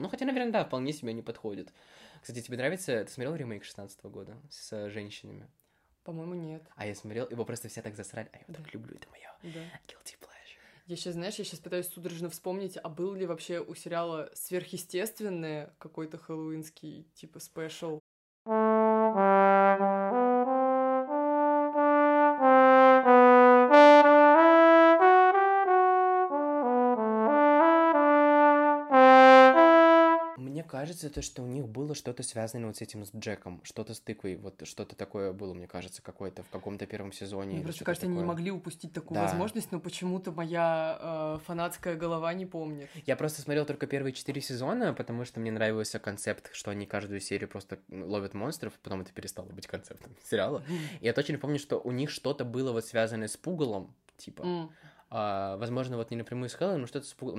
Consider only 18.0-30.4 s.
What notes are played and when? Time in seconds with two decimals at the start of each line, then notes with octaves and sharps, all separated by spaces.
18.49 A3
19.15 G3
19.80 G3
20.12 B3
20.45 C4
21.09 D4
21.75 D4
22.40 C4
23.05 B3
23.70 D4
24.03 D4
24.35 E4
25.00 F#4
25.33 G4
25.66 F#4
26.31 D4
26.63 B3
26.96 A3
27.28 D4
27.61 E4
27.94 D4
28.91 C4
29.56 E4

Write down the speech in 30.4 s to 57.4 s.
Мне кажется, то, что у них было что-то связанное вот с этим, с Джеком, что-то с тыквой, вот что-то такое было, мне кажется, какое-то в каком-то первом сезоне. Мне просто кажется, такое. они не могли упустить такую да. возможность, но почему-то моя э, фанатская голова не помнит. Я просто смотрел только первые четыре сезона, потому что мне нравился концепт, что они каждую серию просто ловят монстров, потом это перестало быть концептом сериала. И я точно помню, что у них что-то было вот связанное с пугалом, типа. Mm. А, возможно, вот не напрямую с Хэллоуином, но что-то с пугалом.